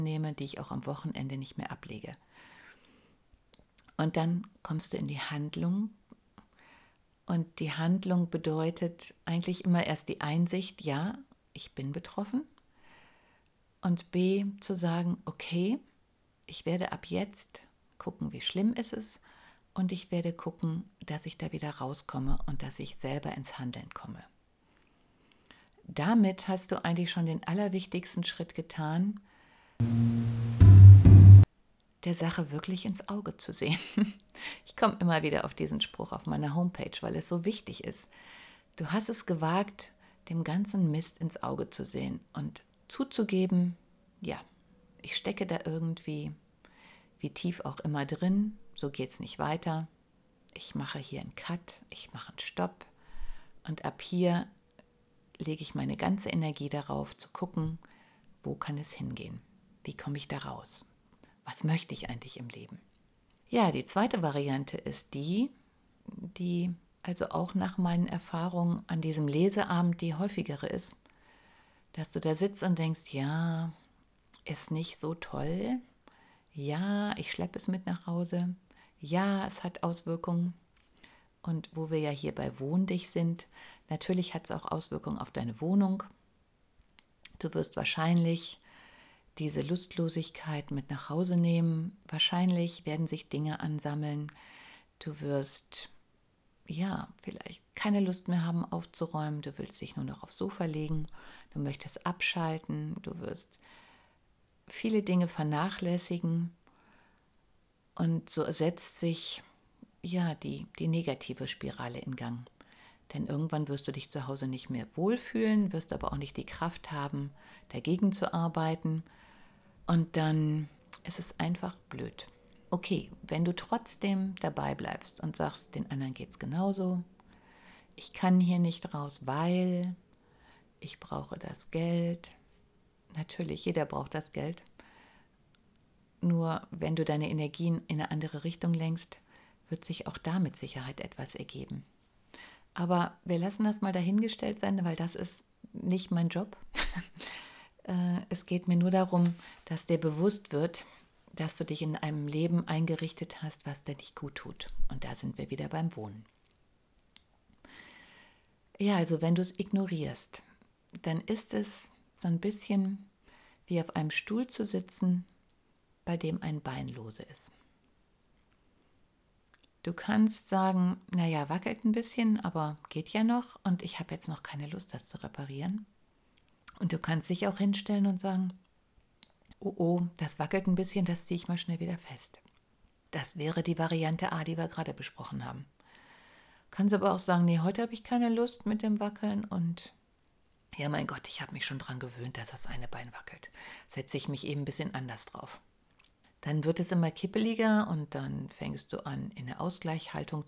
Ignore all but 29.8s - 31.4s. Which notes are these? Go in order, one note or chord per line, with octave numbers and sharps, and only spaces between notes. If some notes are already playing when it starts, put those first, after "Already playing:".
Already playing: A#2
G2
G2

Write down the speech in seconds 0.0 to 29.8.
nehme, die ich auch am Wochenende nicht mehr ablege. Und dann kommst du in die Handlung. Und die Handlung bedeutet eigentlich immer erst die Einsicht, ja, ich bin betroffen. Und B, zu sagen, okay, ich werde ab jetzt gucken, wie schlimm ist es. Und ich werde gucken, dass ich da wieder rauskomme und dass ich selber ins Handeln komme. Damit hast du eigentlich schon den allerwichtigsten Schritt getan,